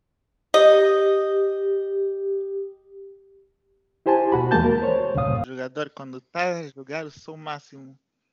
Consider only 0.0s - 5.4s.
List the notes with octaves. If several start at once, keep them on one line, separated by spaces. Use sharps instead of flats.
G4 D#5
E4 G4 C5 G#5 A5
B2 F#4 B5
D#2 E3 G#3 A#3 A5 G6
A#4
C5 C#5
C#2 G2 A#2 C#3 F5 D#6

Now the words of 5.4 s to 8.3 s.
jogador quando está a jogar o seu máximo,